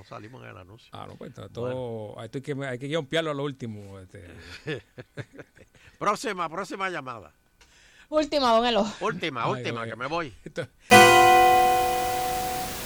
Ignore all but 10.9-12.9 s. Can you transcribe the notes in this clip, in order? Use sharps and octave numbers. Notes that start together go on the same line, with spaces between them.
B3 F4 G4 F#5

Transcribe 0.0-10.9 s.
salimos en el anuncio. Ah, no, pues todo, esto hay que hay que a lo último, este. próxima, próxima llamada. Última, don Elo. Última, Ay, última, que me voy. Esto-